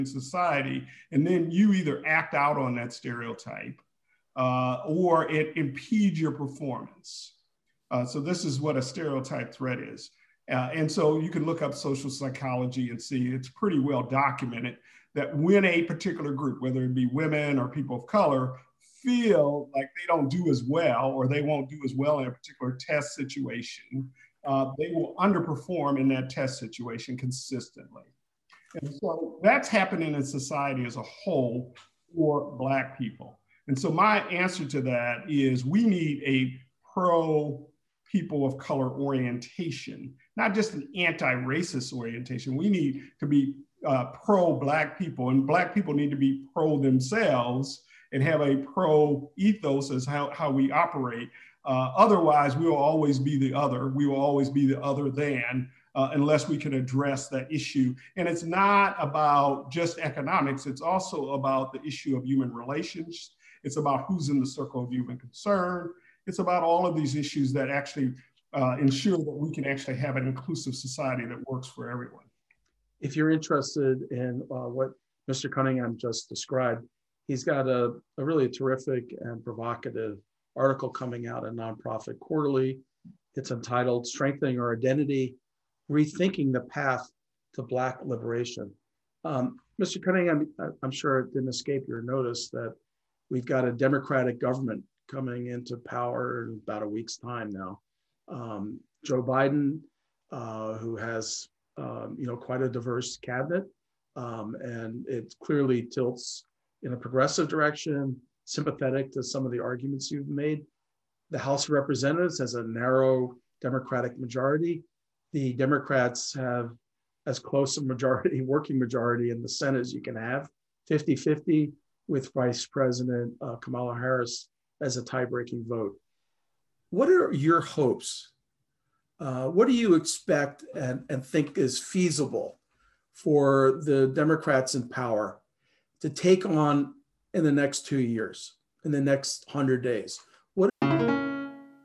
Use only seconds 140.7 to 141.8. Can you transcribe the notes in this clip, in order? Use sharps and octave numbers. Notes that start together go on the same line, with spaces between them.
C#3
E4
A#3
C#4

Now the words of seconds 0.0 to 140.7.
society, and then you either act out on that stereotype uh, or it impedes your performance. Uh, so, this is what a stereotype threat is. Uh, and so you can look up social psychology and see it's pretty well documented that when a particular group, whether it be women or people of color, feel like they don't do as well or they won't do as well in a particular test situation, uh, they will underperform in that test situation consistently. And so that's happening in society as a whole for Black people. And so my answer to that is we need a pro people of color orientation, not just an anti racist orientation. We need to be uh, pro Black people, and Black people need to be pro themselves and have a pro ethos as how, how we operate. Uh, otherwise, we will always be the other. We will always be the other than. Uh, unless we can address that issue. And it's not about just economics, it's also about the issue of human relations. It's about who's in the circle of human concern. It's about all of these issues that actually uh, ensure that we can actually have an inclusive society that works for everyone if you're interested in uh, what Mr. Cunningham just described, he's got a, a really terrific and provocative article coming out in Nonprofit Quarterly. It's entitled Strengthening Our Identity Rethinking the Path to Black Liberation. Um, Mr. Cunningham, I'm sure it didn't escape your notice that we've got a Democratic government coming into power in about a week's time now. Um, Joe Biden, uh, who has um, you know, quite a diverse cabinet. Um, and it clearly tilts in a progressive direction, sympathetic to some of the arguments you've made. The House of Representatives has a narrow Democratic majority. The Democrats have as close a majority, working majority in the Senate as you can have, 50 50 with Vice President uh, Kamala Harris as a tie breaking vote. What are your hopes uh, what do you expect and, and think is feasible for the Democrats in power to take on in the next two years, in the next 100 days? What